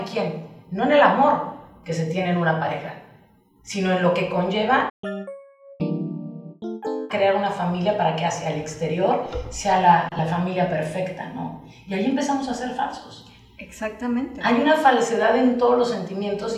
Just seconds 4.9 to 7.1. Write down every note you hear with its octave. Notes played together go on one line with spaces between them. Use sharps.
G3 D#5 F6 A6
C#5
D#3 E3 F#3 G3 A#3 D4
A3 F4
C4 D#4 A4 G5 G#5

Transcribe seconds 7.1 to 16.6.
crear una familia para que hacia el exterior sea la, la familia perfecta, ¿no? Y ahí empezamos a ser falsos. Exactamente. Hay una falsedad en todos los sentimientos